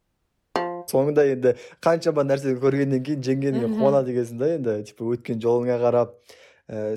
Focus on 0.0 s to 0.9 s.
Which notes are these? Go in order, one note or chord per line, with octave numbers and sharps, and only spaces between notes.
F3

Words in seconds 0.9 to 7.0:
соңында енді қаншама нәрсе көргеннен кейін жеңгеніңе қуанады екенсің да енді типа өткен жолыңа қарап ә,